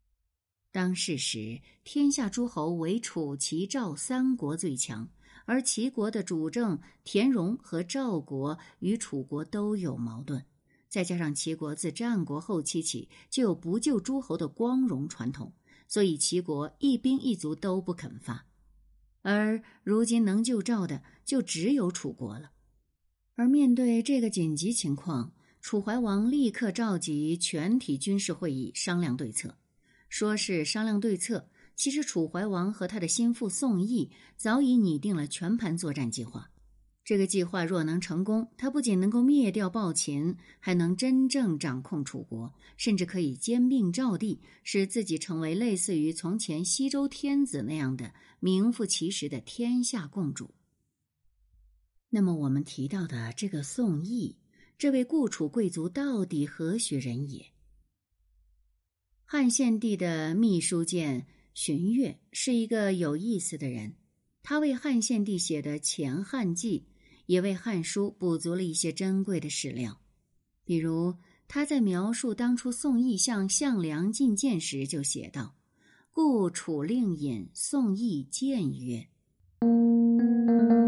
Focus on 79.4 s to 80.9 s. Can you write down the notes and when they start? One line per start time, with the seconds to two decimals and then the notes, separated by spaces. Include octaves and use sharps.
79.62 A#3
80.19 B3
80.48 A#3
80.59 A3
80.70 A#3